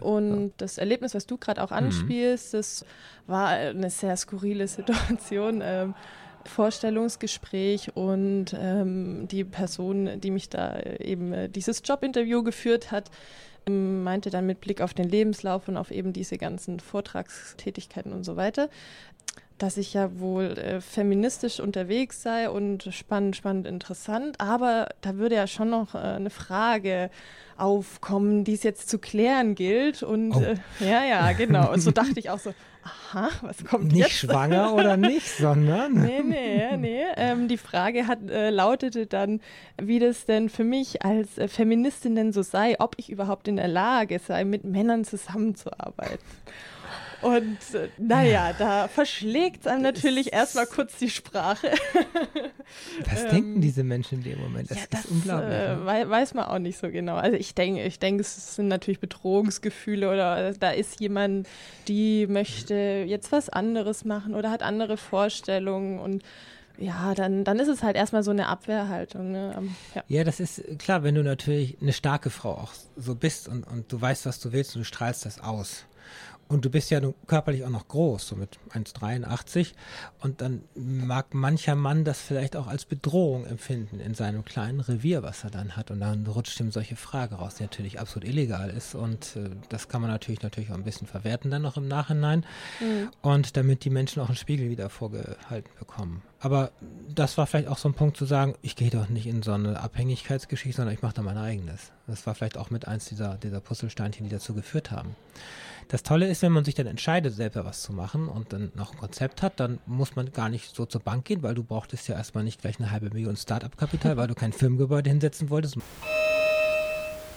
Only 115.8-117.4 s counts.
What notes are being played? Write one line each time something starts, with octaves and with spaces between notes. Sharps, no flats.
D#5 E6